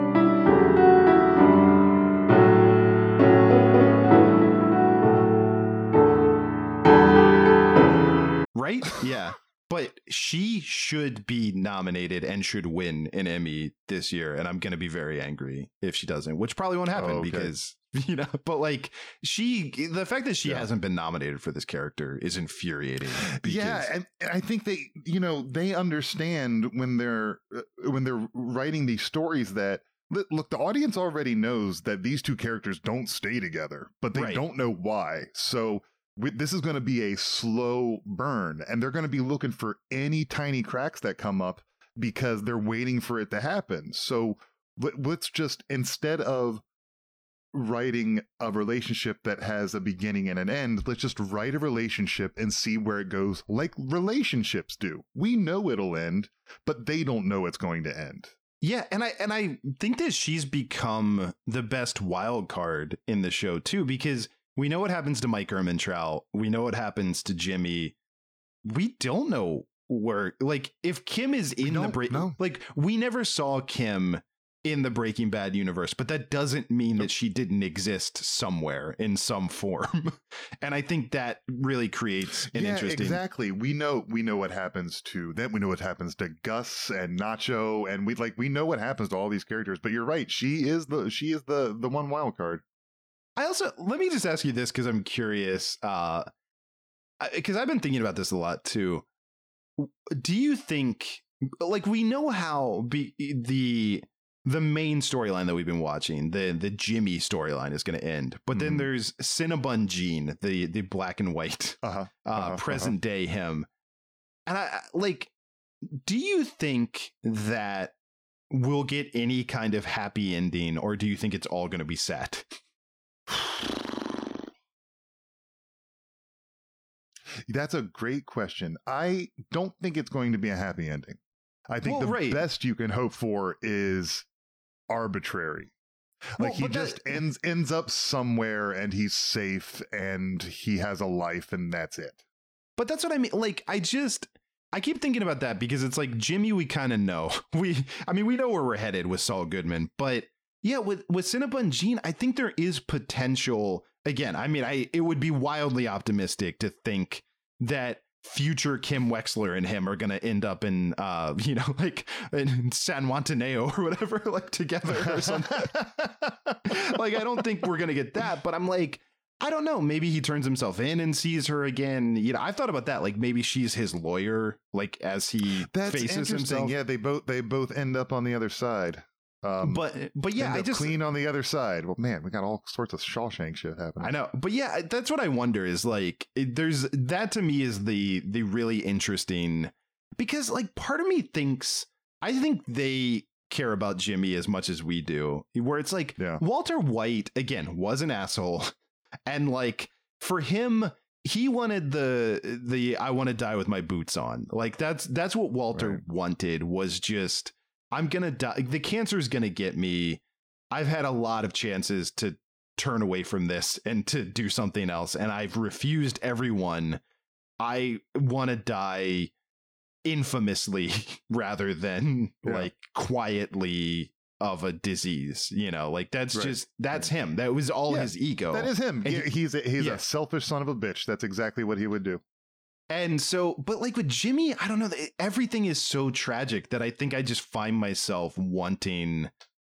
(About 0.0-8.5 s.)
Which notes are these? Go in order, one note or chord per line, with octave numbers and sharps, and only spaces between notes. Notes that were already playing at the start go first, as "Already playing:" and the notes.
Already playing: B2 G3 C#4 D4
E4
E2 C#3 F#3 A3 G4
F#4
F#4
E4
F#2 D3 G3 D4
A2 F#3 A3
A2 F#3 A3 C#4
B3
B3
C#4
F#4
G2 E3 A3 E4
E4
E4
F#4
A2 F#3 A3
E2 D3 A3 A4
E2 D3 G3 A4
G4
A4
E2 C#3 E3 B4